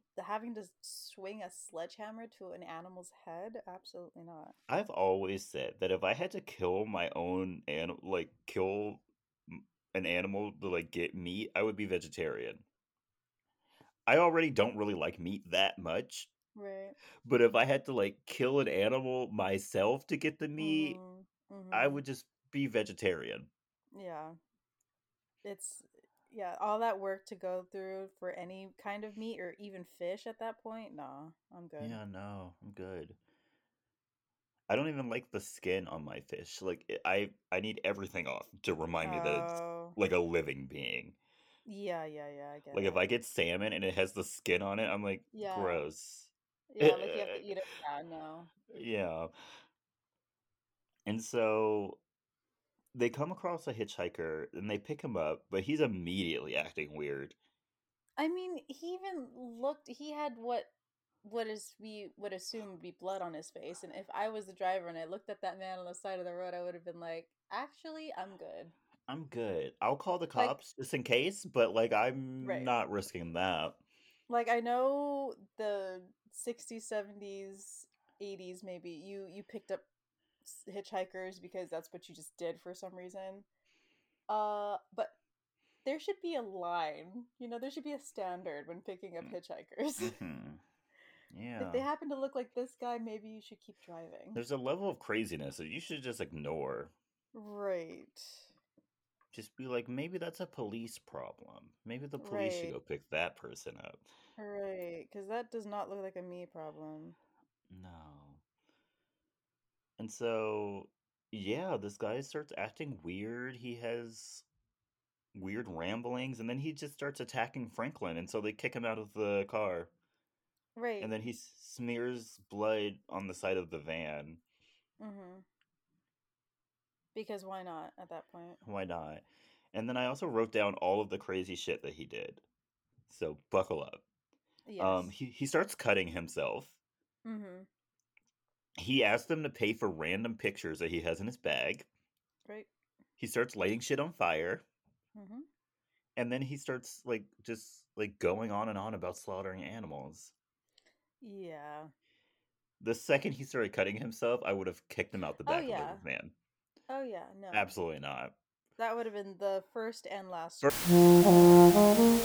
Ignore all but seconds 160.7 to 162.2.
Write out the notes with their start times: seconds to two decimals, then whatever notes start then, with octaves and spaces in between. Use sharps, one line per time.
160.84 F3
161.23 G#3
161.29 F3
161.73 G#3
161.95 A#3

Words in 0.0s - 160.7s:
having to swing a sledgehammer to an animal's head, absolutely not. I've always said that if I had to kill my own animal, like kill an animal to like get meat, I would be vegetarian. I already don't really like meat that much, Right. but if I had to like kill an animal myself to get the meat, Mhm, I mhm. would just be vegetarian. Yeah. It's yeah, all that work to go through for any kind of meat or even fish at that point. Nah, I'm good. Yeah, no, I'm good. I don't even like the skin on my fish. Like eh, I, I need everything off to remind me that it's Oh, like a living being. yeah, yeah, yeah. I get Like if. I get salmon and it has the skin on it, I'm like, Yeah, gross. yeah. Like you have to eh, eat it. Yeah, no. Yeah. And so they come across a hitchhiker and they pick him up, but he's immediately acting weird. I mean, he even looked. He had what what is we would assume would be blood on his face, and if I was the driver and I looked at that man on the side of the road, I would have been like, "Actually, I'm good." I'm good. I'll call the Like, cops just in case, but like I'm right. not risking that. Like I know the 60s, 70s, 80s maybe you you picked up hitchhikers because that's what you just did for some reason. Uh but there should be a line. You know, there should be a standard when picking up hitchhikers. Hmm if they happen to look like this guy, maybe you should keep driving. There's a level of craziness that you should just ignore. Right. Just be like, maybe that's a police problem. Maybe the police should go pick that person up. Right, cuz that does not look like a me problem. No. And so, yeah, this guy starts acting weird. He has weird ramblings, and then he just starts attacking Franklin. And so they kick him out of the car. And then he smears blood on the side of the van. Mhm. Because why not at that point? Why not? And then I also wrote down all of the crazy shit that he did. So buckle up. Yes. Um, he, he starts cutting himself. Mm-hmm. He asks them to pay for random pictures that he has in his bag. Right. He starts lighting shit on fire. Mm-hmm. and then he starts like just like going on and on about slaughtering animals. Yeah. The second he started cutting himself, I would have kicked him out the Oh back of yeah. the van. Oh yeah, no. Absolutely not. That would have been the first and last straw.